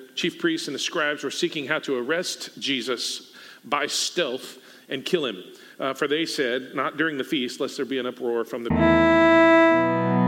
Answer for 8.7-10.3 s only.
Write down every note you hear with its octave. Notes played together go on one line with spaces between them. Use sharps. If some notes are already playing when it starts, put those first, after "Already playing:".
Already playing: E2 D#3 A3
E4
B2 F#3 B3